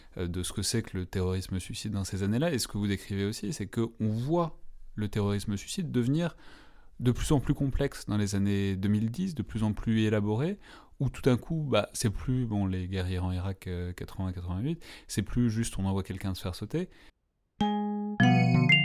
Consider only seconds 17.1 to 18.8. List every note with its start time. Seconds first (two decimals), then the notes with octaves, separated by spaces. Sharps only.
17.61 G#3 G#5
18.20 B2 F3 G3 A3 B3 F#5 C#7 D#7
18.54 D3
18.69 C7 F7